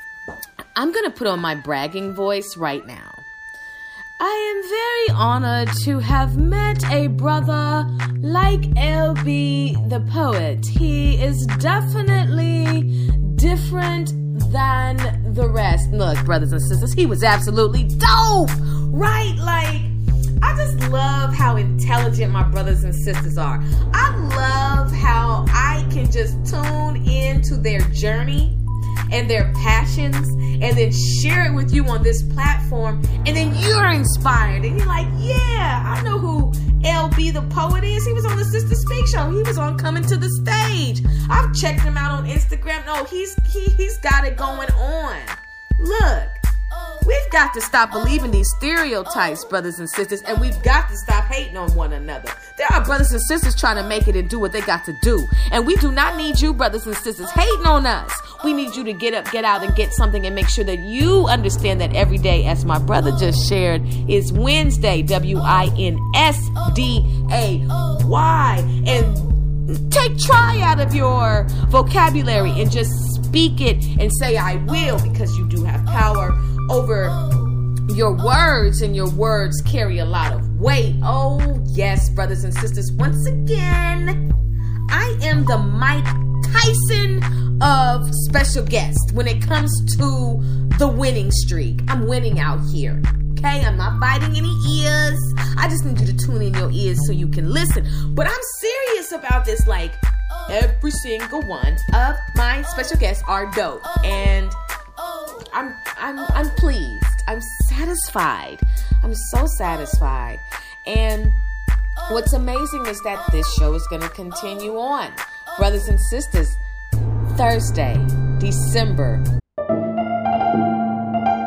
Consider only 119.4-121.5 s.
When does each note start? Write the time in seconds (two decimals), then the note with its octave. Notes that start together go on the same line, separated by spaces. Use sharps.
119.58 D5
119.69 A2 E3 E5
119.97 F5
120.25 G5
120.33 F5
120.40 G5
120.53 A2 E3
121.14 F5
121.26 G5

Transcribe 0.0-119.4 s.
I'm going to put on my bragging voice right now. I am very honored to have met a brother like LB the poet. He is definitely different than the rest. Look, brothers and sisters, he was absolutely dope, right? Like, I just love how intelligent my brothers and sisters are. I love how I can just tune into their journey and their passions and then share it with you on this platform and then you're inspired and you're like yeah i know who lb the poet is. He was on the sister speak show. He was on coming to the stage. I've checked him out on instagram. No he's he, he's got it going on. Look We've got to stop believing these stereotypes, brothers and sisters, and we've got to stop hating on one another. There are brothers and sisters trying to make it and do what they got to do. And we do not need you, brothers and sisters, hating on us. We need you to get up, get out, and get something and make sure that you understand that every day, as my brother just shared, is Wednesday, W I N S D A Y. And take try out of your vocabulary and just speak it and say, I will, because you do have power over your words, and your words carry a lot of weight. Oh, yes, brothers and sisters, once again, I am the Mike Tyson of special guest when it comes to the winning streak. I'm winning out here. Okay, I'm not biting any ears. I just need you to tune in your ears so you can listen. But I'm serious about this. Like, every single one of my special guests are dope. And I'm I'm I'm pleased. I'm satisfied. I'm so satisfied. And what's amazing is that this show is going to continue on. Brothers and sisters, Thursday, December